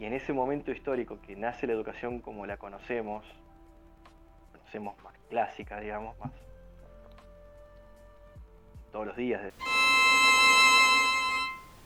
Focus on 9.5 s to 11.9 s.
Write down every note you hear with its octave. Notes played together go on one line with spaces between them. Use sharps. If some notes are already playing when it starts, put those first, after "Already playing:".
C6 E6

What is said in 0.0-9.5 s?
en ese momento histórico que nace la educación como la conocemos, conocemos más clásica, digamos, más todos los días,